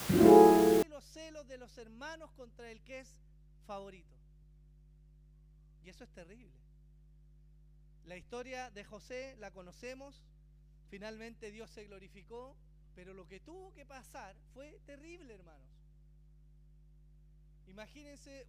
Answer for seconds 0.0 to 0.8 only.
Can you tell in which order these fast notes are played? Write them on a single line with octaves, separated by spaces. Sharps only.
F#3 F4 E4 A3 G#4